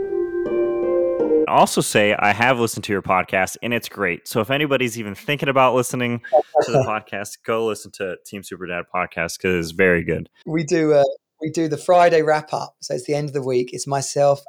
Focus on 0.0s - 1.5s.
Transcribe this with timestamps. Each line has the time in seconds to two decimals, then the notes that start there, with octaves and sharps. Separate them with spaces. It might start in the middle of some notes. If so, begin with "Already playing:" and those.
Already playing: G4
0.09 F4
0.28 F4
0.46 F4 D5
0.82 C5
1.20 D#4 A#4